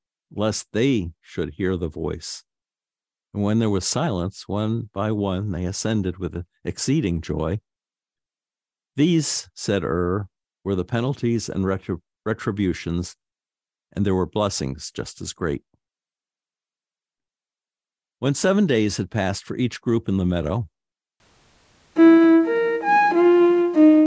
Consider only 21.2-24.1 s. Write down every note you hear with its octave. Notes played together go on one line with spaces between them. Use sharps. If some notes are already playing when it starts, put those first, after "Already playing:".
E4
A#4
G#5
F4
D#4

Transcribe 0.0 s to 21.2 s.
lest they should hear the voice. And when there was silence, one by one they ascended with exceeding joy. These, said Ur, were the penalties and retributions, and there were blessings just as great. When seven days had passed for each group in the meadow,